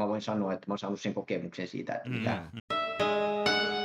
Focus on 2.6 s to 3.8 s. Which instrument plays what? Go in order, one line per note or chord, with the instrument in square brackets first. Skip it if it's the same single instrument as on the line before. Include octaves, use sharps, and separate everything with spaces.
[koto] E5
G#3
F#5